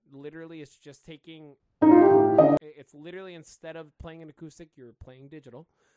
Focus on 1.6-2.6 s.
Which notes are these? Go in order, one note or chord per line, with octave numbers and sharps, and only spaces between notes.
A2 D#4
F4
G4
A2
D3 D#5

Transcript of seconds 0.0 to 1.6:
Literally, it's just taking.